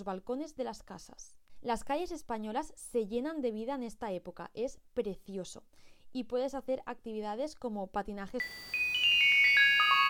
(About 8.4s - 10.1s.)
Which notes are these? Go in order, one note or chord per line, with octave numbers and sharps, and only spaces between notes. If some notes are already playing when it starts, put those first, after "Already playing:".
Already playing: B6
D#7
F#7
F7
D#7
C#7
C#7
B6
G#6
D#6
C#6